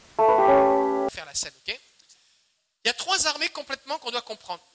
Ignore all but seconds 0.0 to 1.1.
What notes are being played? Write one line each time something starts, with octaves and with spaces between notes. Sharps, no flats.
A3
B4
G4
C#4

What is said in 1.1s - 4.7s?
faire la scène, ok? Il y a trois armées complètement qu'on doit comprendre.